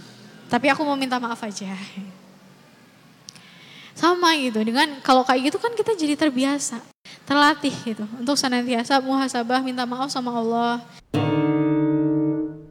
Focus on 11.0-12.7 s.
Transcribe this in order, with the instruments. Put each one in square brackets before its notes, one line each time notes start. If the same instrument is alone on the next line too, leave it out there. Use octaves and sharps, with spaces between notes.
[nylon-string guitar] D3 D#3